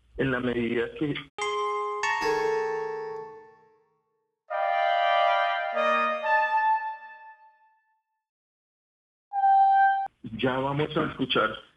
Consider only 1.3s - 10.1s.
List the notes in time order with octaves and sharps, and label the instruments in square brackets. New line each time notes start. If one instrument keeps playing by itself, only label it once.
[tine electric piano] G#4 C6
A5 A#5 C#6
[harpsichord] D#3 A3 G#4
[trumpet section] D5 D#5 F5 G5 B5
A#3 D5 D#5
A5
[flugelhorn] G5